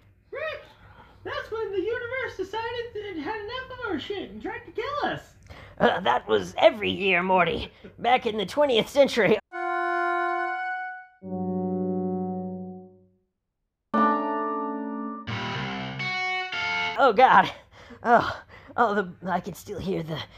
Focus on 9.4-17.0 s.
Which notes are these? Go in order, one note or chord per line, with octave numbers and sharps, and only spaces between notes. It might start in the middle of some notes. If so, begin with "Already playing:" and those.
F4 F#5
G2 F#3
A3 C#4 D4 A#5
A#2 G3
C2
F#4
A4 F5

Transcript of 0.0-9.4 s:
Rick, that's when the universe decided it had enough of our shit and tried to kill us. Uh, that was every year, Morty. Back in the 20th century.